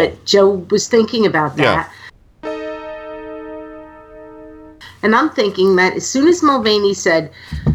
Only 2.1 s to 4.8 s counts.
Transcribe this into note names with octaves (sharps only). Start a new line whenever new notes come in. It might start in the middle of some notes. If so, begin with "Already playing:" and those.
D#4 A4 D#5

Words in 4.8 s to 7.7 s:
And I'm thinking that as soon as Mulvaney said